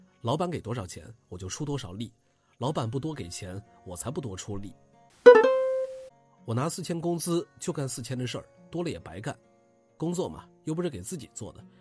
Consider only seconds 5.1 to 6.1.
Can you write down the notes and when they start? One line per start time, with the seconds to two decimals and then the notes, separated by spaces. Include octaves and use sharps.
5.26 B4
5.35 A4
5.43 C5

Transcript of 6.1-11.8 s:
我拿四千工资就干四千的事儿。多了也白干，工作嘛又不是给自己做的，